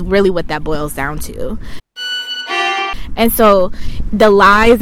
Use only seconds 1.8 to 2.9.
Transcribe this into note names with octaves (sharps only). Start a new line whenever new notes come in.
F#6
F4 G4